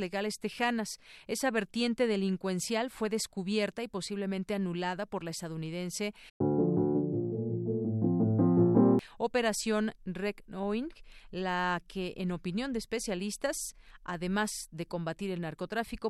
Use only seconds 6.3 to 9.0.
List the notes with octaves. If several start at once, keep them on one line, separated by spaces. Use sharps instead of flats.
D2
D3 F3
D2
D3 F3
A#1
A#2 A3
A#1
A#2 A3
A2
F3 C4
A2
F3 C4
A#1
A#2 G3 C4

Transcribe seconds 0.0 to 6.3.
legales tejanas. Esa vertiente delincuencial fue descubierta y posiblemente anulada por la estadounidense